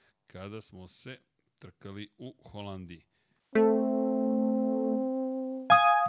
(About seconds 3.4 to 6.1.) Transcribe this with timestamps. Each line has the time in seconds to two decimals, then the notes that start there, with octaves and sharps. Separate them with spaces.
3.55 A3 C4
5.70 F5 G#5 D#6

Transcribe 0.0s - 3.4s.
kada smo se trkali u Holandiji.